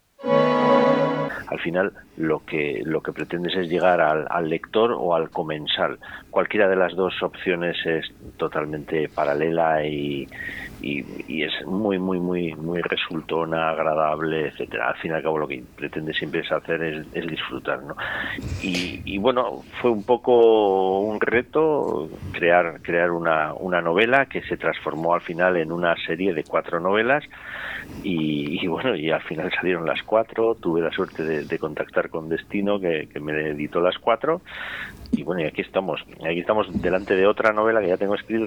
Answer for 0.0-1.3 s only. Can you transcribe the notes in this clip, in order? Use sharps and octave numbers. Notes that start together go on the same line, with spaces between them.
D#3 A3 B3 C#4 B4 C#5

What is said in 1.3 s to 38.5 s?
Al final lo que lo que pretendes es llegar al, lector o al comensal. Cualquiera de las dos opciones es totalmente paralela y, y, es muy muy muy muy resultona, agradable, etcétera. Al fin y al cabo lo que pretende siempre es hacer es, es disfrutar, ¿no? Y, y bueno, fue un poco un reto crear crear una, una novela que se transformó al final en una serie de cuatro novelas y, y bueno, y al final salieron las cuatro, tuve la suerte de, de contactar con Destino que, que me editó las cuatro y bueno, y aquí estamos, aquí estamos delante de otra novela que ya tengo escrito